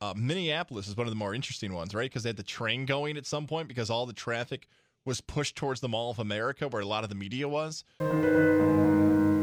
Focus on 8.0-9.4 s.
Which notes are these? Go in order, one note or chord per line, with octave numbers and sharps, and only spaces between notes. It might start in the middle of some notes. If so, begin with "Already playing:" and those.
Already playing: D#3 C5
D#3
B4
D#3
G#2
G#2
G#2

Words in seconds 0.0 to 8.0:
Uh, Minneapolis is one of the more interesting ones, right? Because they had the train going at some point because all the traffic was pushed towards the Mall of America where a lot of the media was.